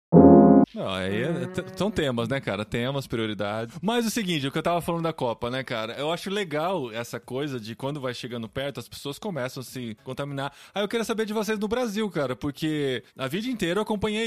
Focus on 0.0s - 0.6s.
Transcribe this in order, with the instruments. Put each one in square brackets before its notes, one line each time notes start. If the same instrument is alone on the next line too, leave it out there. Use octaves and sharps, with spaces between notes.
[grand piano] F2 F3 G#3 C#4